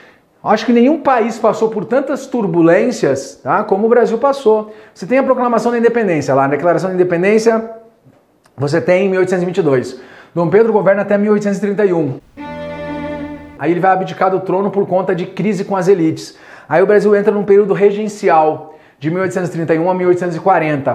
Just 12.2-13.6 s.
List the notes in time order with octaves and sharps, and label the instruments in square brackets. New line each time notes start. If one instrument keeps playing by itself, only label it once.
[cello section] E2 D4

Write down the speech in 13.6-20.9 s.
Aí ele vai abdicar do trono por conta de crise com as elites. Aí o Brasil entra num período regencial de 1831 a 1840.